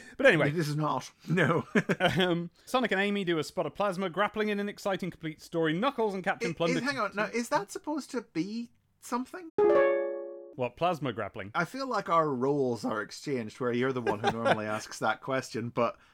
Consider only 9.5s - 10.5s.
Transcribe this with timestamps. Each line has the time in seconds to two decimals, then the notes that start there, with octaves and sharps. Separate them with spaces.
9.58 G#4
9.64 F4
9.70 D5
9.75 C#5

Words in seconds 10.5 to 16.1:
What plasma grappling? I feel like our roles are exchanged, where you're the one who normally asks that question, but